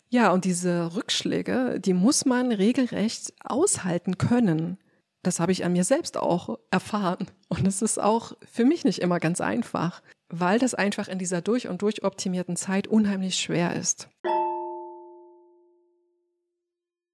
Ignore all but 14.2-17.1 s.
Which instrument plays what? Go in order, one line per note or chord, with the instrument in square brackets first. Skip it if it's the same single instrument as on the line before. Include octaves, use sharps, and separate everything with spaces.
[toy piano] F4 D#5 A5 A#5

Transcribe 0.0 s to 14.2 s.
Ja, und diese Rückschläge, die muss man regelrecht aushalten können. Das habe ich an mir selbst auch erfahren. Und es ist auch für mich nicht immer ganz einfach weil das einfach in dieser durch und durch optimierten Zeit unheimlich schwer ist.